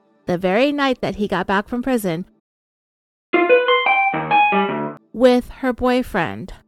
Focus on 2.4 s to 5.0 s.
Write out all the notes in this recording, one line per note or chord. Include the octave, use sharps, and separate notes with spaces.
F4
B4
C6
G5
D#2
G#5
G3
D2